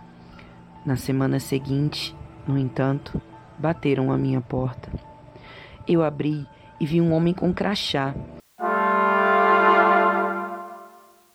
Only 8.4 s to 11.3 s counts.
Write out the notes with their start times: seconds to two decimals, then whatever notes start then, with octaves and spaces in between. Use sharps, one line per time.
8.61 G3 A3 F4 F5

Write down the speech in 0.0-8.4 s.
Na semana seguinte, no entanto, bateram à minha porta. Eu abri e vi um homem com crachá.